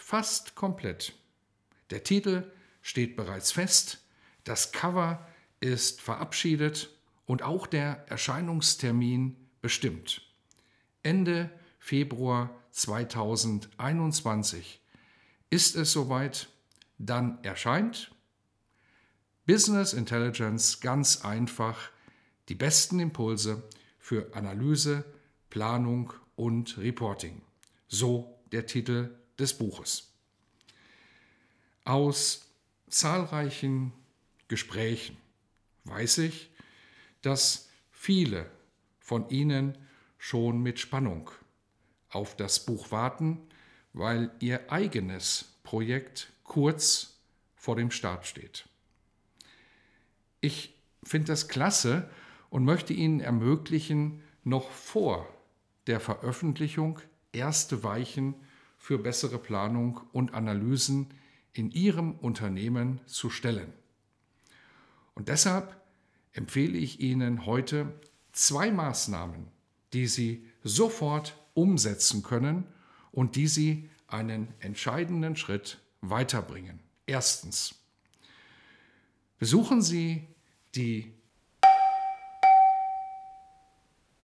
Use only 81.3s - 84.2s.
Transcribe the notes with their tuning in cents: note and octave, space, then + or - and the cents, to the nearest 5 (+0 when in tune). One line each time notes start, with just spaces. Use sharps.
G5 -25
G5 -35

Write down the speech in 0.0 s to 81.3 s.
fast komplett. Der Titel steht bereits fest, das Cover ist verabschiedet und auch der Erscheinungstermin bestimmt. Ende Februar 2021 ist es soweit, dann erscheint Business Intelligence ganz einfach die besten Impulse für Analyse, Planung und Reporting. So der Titel des Buches. Aus zahlreichen Gesprächen weiß ich, dass viele von Ihnen schon mit Spannung auf das Buch warten, weil Ihr eigenes Projekt kurz vor dem Start steht. Ich finde das klasse und möchte Ihnen ermöglichen, noch vor der Veröffentlichung erste Weichen für bessere Planung und Analysen in Ihrem Unternehmen zu stellen. Und deshalb empfehle ich Ihnen heute zwei Maßnahmen, die Sie sofort umsetzen können und die Sie einen entscheidenden Schritt weiterbringen. Erstens. Besuchen Sie die